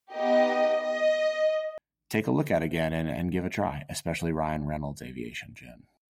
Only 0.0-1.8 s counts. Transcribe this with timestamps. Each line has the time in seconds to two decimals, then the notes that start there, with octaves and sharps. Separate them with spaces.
0.13 B3 D#4 G4 D#5
0.85 D#5